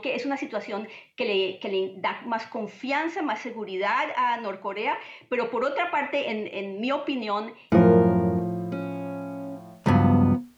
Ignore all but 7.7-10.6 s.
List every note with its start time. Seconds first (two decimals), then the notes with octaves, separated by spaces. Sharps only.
7.72 F#2 A2 F3 A#4
8.72 C#4
9.86 C#2 G2 F3 F#3 B3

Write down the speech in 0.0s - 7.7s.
que es una situación que le, da más confianza, más seguridad a Norcorea, pero por otra parte, en, mi opinión,